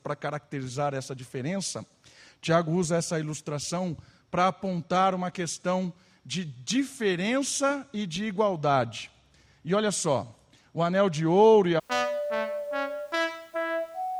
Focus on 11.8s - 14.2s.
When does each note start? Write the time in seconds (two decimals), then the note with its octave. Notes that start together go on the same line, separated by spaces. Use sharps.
11.90 B3 D5
12.31 A3
12.72 C#4
13.13 E4
13.54 E4 E5
13.95 F#5